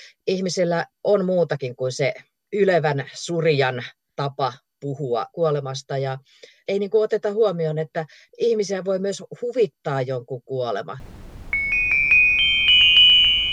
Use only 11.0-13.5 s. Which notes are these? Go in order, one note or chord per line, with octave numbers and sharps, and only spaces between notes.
C#7
D#7
D7
D#7
G7
F#7
F7
F#7
F#7
F7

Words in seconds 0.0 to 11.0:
ihmisillä on muutakin kuin se ylevän surijan tapa puhua kuolemasta ja ei niin kuin oteta huomioon, että ihmisiä voi myös huvittaa jonkun kuolema.